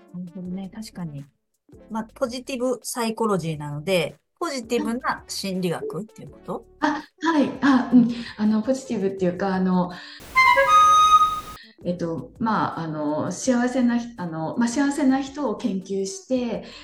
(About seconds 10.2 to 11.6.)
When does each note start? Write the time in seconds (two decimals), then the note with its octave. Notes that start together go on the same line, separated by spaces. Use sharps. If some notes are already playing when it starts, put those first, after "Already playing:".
10.36 C6
10.46 B5
10.56 C#5
10.67 D#6